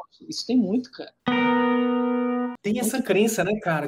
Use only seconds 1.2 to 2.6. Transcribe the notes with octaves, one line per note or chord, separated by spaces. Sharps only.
B3 A#4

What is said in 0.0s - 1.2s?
isso tem muito, cara.